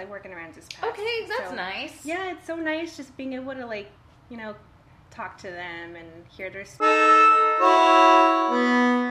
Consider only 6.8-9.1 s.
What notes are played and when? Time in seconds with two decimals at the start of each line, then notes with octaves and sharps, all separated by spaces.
6.81 D#4 A4 E6
7.60 E4 F#4 C#5
8.50 B3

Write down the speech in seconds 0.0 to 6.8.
I work in Aransas Pass. Okay, that's so, nice. Yeah, it's so nice just being able to like, you know, talk to them and hear their